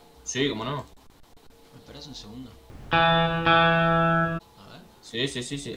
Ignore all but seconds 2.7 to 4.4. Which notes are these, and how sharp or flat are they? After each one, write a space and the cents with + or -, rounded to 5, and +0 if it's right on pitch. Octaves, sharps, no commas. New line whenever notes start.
E3 +10
E3 +10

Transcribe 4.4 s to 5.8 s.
A ver. Sí, sí, sí, sí.